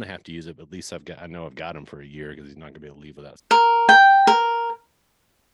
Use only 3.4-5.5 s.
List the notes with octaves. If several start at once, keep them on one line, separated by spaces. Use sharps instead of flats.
A#4
G5
A#4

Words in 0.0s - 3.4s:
to have to use it, but at least I've got, I know I've got him for a year because he's not going to be able to leave without